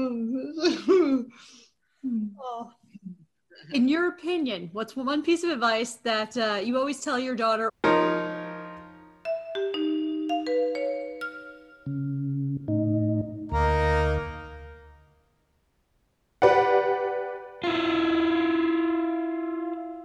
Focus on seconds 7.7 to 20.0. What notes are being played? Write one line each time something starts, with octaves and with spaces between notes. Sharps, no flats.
F3 D#4 A#4 C#5
E5
G4
D#4
F5
B4
C#5
F6
C#3
A2 D#4
D2 A#3 D#4 A#5
G4 B4 D5 F#5
E4 F4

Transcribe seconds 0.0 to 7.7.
Oh. In your opinion, what's one piece of advice that uh, you always tell your daughter